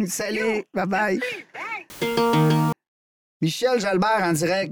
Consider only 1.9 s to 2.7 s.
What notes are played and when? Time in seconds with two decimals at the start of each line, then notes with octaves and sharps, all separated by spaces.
2.02 A#3 F5
2.17 A#3
2.33 D#3
2.50 A#3